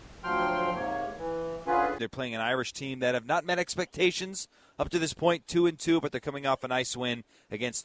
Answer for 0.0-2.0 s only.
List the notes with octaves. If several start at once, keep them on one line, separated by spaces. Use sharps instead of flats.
D2 F3 F#3 G5 C6 F6
G#2 C3 A#3 C#5
E3
D3 C#4 F4 G#4 B4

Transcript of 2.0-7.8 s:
They're playing an Irish team that have not met expectations up to this point, two and two, but they're coming off a nice win against